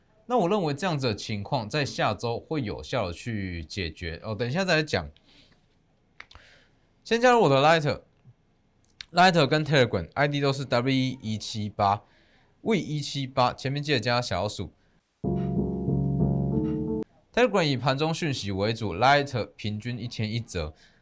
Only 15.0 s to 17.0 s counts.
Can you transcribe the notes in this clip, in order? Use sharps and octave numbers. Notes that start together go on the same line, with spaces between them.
C#2 C#3 F#3
C#2 C#3 F#3
C#2 C#3 F#3
C#2 C#3 F#3
D#2 D#3 A3
D#3 A3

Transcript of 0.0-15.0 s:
那我认为这样子的情况在下周会有效的去解决哦。等一下再来讲。先加入我的 Lighter，Lighter 跟 Telegram ID 都是 W 一七八 V 一七八，前面记得加小数。